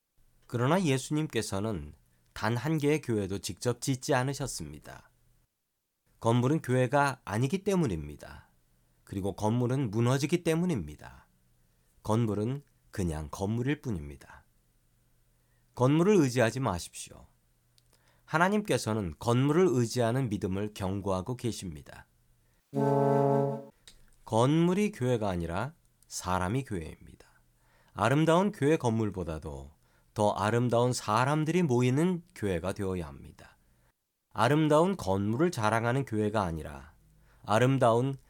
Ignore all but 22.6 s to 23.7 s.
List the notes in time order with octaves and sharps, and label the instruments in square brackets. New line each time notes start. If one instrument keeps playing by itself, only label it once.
[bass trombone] C#3 [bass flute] A3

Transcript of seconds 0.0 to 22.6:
그러나 예수님께서는 단 한 개의 교회도 직접 짓지 않으셨습니다. 건물은 교회가 아니기 때문입니다. 그리고 건물은 무너지기 때문입니다. 건물은 그냥 건물일 뿐입니다. 건물을 의지하지 마십시오. 하나님께서는 건물을 의지하는 믿음을 경고하고 계십니다.